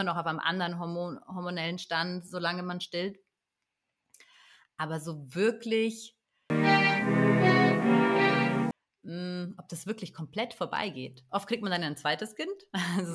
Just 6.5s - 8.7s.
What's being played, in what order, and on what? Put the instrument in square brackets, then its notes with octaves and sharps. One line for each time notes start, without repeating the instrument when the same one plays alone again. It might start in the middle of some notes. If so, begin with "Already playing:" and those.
Already playing: [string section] D#3 G3 A#3
G4
C3 E3 G#3
F#4
C#3 E3 G3 A#3
G4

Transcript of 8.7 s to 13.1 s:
mh, hm, ob das wirklich komplett vorbeigeht. Oft kriegt man dann ein zweites Kind, also